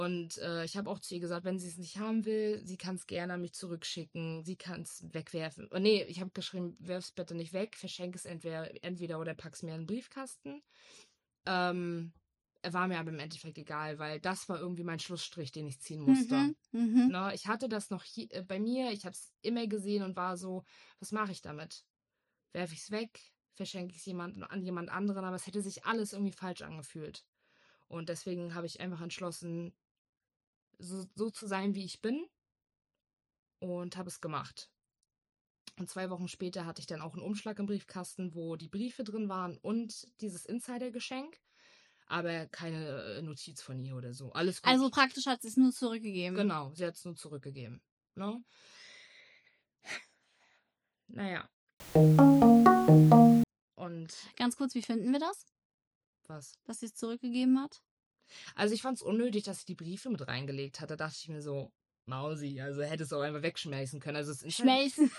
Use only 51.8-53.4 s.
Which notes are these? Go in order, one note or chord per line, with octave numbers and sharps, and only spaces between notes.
D#3
C#4
A#3
F#4
D#3
A#3